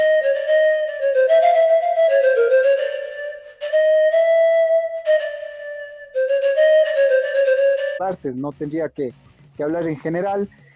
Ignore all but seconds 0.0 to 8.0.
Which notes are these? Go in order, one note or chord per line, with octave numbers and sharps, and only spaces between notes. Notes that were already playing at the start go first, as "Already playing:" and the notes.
Already playing: D#5
C#5
D5
D#5
D5
C#5
C5
E5
F5
E5
E5
F5
E5
C#5
C5
A#4
C5
C#5
D5
D5
D#5
E5
D#5
D5
C5
C#5
C#5
D#5
D5
C#5
C5
D5
C#5
C5
C#5
D5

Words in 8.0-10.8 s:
artes, no tendría que, hablar en general,